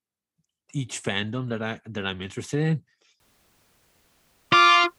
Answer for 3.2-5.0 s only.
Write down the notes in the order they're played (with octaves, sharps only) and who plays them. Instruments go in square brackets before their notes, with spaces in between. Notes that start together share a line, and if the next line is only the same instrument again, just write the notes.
[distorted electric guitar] F4 [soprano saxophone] D6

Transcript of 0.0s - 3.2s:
each fandom that i that i'm interested in